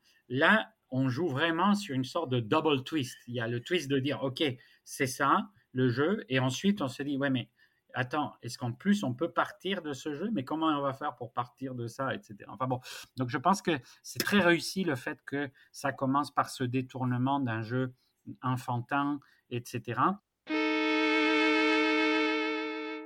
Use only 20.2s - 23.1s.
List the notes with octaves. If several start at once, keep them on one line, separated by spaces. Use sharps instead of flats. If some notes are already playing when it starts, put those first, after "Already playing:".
D#4 A4